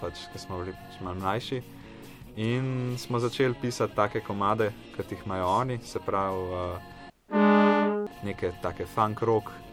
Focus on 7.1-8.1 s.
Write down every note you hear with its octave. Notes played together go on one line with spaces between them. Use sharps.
G#3 D4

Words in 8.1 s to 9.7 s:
neke take funk rock,